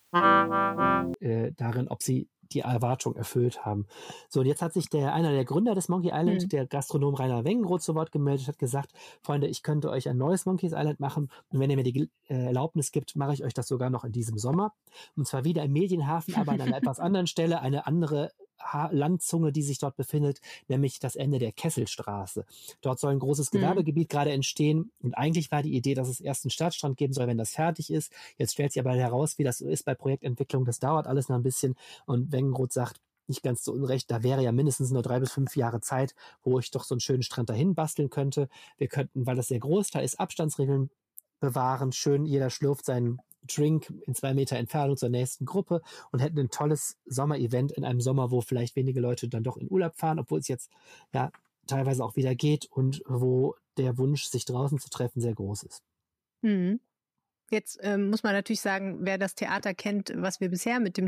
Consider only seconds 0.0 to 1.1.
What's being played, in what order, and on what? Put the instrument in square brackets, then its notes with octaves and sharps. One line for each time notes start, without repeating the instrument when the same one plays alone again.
[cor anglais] F3
[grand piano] A2 E3 B3 [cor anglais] G3
[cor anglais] G3
[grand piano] F2 C3 F3 [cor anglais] G3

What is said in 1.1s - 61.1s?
äh, darin, ob sie die Erwartung erfüllt haben. So, und jetzt hat sich der, einer der Gründer des Monkey Island, mhm. der Gastronom Rainer Wengenroth zu Wort gemeldet, hat gesagt, Freunde, ich könnte euch ein neues Monkeys Island machen und wenn ihr mir die äh, Erlaubnis gibt, mache ich euch das sogar noch in diesem Sommer. Und zwar wieder im Medienhafen, aber an einer etwas anderen Stelle, eine andere Landzunge, die sich dort befindet, nämlich das Ende der Kesselstraße. Dort soll ein großes mhm. Gewerbegebiet mhm. gerade entstehen und eigentlich war die Idee, dass es erst einen Stadtstrand geben soll, wenn das fertig ist. Jetzt stellt sich aber heraus, wie das so ist bei Projektentwicklung. Das dauert alles noch ein bisschen und Wengenroth sagt, nicht ganz zu Unrecht, da wäre ja mindestens nur drei bis fünf Jahre Zeit, wo ich doch so einen schönen Strand dahin basteln könnte. Wir könnten, weil das sehr groß da ist, Abstandsregeln bewahren. Schön, jeder schlürft seinen Drink in zwei Meter Entfernung zur nächsten Gruppe und hätten ein tolles Sommerevent in einem Sommer, wo vielleicht wenige Leute dann doch in Urlaub fahren, obwohl es jetzt ja teilweise auch wieder geht und wo der Wunsch, sich draußen zu treffen, sehr groß ist. Mhm. Jetzt ähm, muss man natürlich sagen, wer das Theater kennt, was wir bisher mit dem